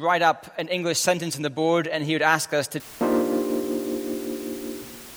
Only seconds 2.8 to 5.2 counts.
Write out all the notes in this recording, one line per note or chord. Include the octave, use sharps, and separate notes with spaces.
A#3 D4 D#4 F4 G4 C5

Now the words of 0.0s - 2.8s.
write up an English sentence on the board and he would ask us to